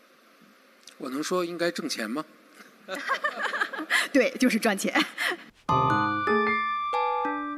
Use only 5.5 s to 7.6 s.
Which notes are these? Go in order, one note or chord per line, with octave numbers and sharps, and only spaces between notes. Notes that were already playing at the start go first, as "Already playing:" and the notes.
D#1 C3 A5 C6 D6 D#6
G#2 F#6
A3 G#4 A6
C7
B4 G#5 A5
D4